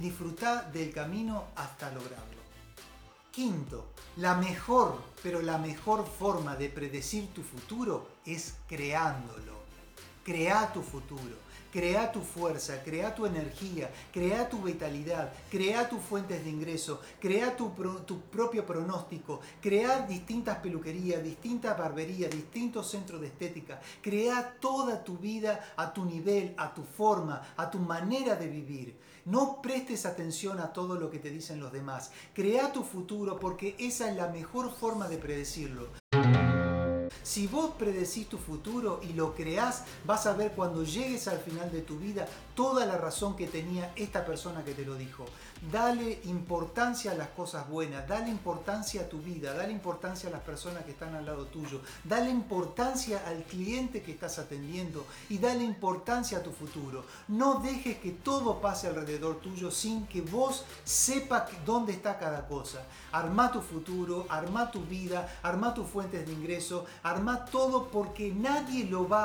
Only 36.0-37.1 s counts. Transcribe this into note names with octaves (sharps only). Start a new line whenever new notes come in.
C#3
B2
F2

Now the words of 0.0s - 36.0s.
disfrutá del camino hasta lograrlo. Quinto, la mejor, pero la mejor forma de predecir tu futuro es creándolo. Crea tu futuro. Crea tu fuerza, crea tu energía, crea tu vitalidad, crea tus fuentes de ingreso, crea tu, tu propio pronóstico, crea distintas peluquerías, distintas barberías, distintos centros de estética, crea toda tu vida a tu nivel, a tu forma, a tu manera de vivir. No prestes atención a todo lo que te dicen los demás. Crea tu futuro porque esa es la mejor forma de predecirlo.